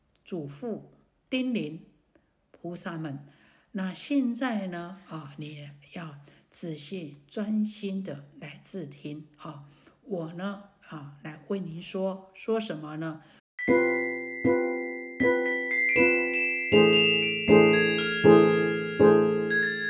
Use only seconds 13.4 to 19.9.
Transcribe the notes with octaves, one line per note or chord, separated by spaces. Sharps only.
B6
C4 F4 B4 C7
C4 F4 B4
C4 F4 B4 B6
B6
C7
D7
C4 F4 B4 E7
E7
E3 A3 D4 G#4 C5 F7
F7
E7
D7
E3 A3 D4 G#4 C5 C7
G#6
F6
E3 A3 D4 G#4 C5
E3 A3 D4 G#4 C5
G#6
A6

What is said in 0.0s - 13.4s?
嘱咐、叮咛菩萨们。那现在呢啊，你要仔细专心的来自听啊，我呢啊，来为您说说什么呢？